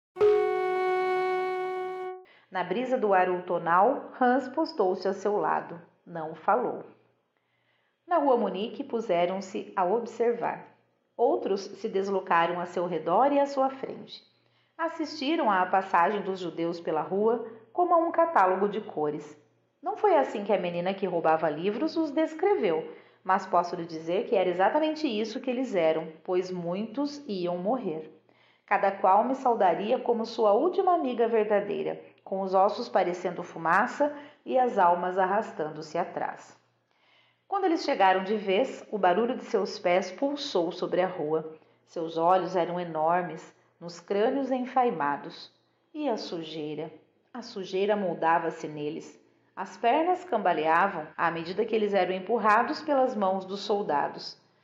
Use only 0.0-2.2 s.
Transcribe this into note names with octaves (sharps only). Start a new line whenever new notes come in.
F#4 G#4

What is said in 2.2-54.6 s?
Na brisa do ar outonal, Hans postou-se ao seu lado. Não falou. Na rua Munique puseram-se a observar. Outros se deslocaram a seu redor e à sua frente. Assistiram à passagem dos judeus pela rua, como a um catálogo de cores. Não foi assim que a menina que roubava livros os descreveu, mas posso lhe dizer que era exatamente isso que eles eram, pois muitos iam morrer. Cada qual me saudaria como sua última amiga verdadeira, com os ossos parecendo fumaça e as almas arrastando-se atrás. Quando eles chegaram de vez, o barulho de seus pés pulsou sobre a rua. Seus olhos eram enormes, nos crânios enfaimados. E a sujeira? A sujeira moldava-se neles. As pernas cambaleavam à medida que eles eram empurrados pelas mãos dos soldados.